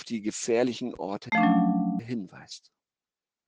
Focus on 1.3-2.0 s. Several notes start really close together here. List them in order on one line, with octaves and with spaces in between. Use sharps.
A3 F3 D4 C#4 F#3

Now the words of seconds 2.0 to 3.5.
hinweist.